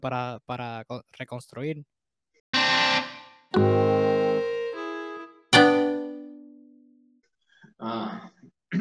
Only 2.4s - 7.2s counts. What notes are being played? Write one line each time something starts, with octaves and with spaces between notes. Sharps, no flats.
C4 D4
G#2 D#3 G#3 C4 F#4 A#4 C5
E4 G#4
B3 D4 D5 G5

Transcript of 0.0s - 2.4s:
para, para reconstruir.